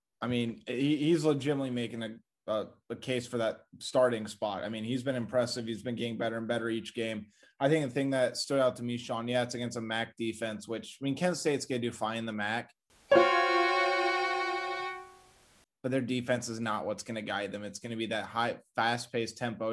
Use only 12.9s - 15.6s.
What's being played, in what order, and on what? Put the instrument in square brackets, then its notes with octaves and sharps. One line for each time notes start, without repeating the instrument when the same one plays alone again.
[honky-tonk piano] F4 C5 C#5 [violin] F#4 G5